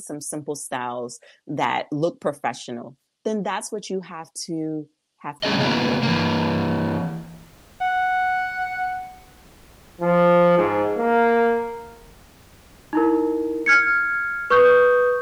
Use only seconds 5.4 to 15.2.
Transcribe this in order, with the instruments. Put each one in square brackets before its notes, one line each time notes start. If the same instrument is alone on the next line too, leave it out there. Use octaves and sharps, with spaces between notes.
[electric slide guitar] G3 A3 C#4 G#4 D#5
C#3 E3 F#3 A#3 B3
E3 A#3
[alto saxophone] F#5
[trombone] F3
G#2
A#3
[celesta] D#4 E4 A#4
F6 G#6 C#7
B4 C#6 D#6 G6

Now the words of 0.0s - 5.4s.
some simple styles that look professional, then that's what you have to have